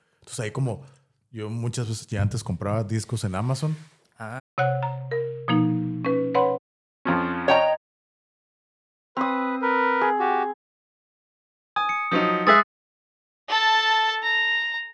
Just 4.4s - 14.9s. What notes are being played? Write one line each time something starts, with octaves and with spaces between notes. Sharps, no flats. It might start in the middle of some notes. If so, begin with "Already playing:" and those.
C3 C#5 F#5 F#6
A#5
A#4
B2 F3 A#3 D#4
C#4 B4
B4 C#5 F#5 B5 C6
F2 F3 C#4
C#5 D#5 G5 A#5
C4 B4 D#6
A#4 B4
G#4
F#4 G4
G#5 D#6
C#7
F3 F#3 D#4 D#6
G#3 G#4 E5 D#6 E6 F#6 A6 B6
A4 A5
A#5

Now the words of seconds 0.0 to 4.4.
Entonces ahí como yo muchas veces ya antes compraba discos en Amazon Ah.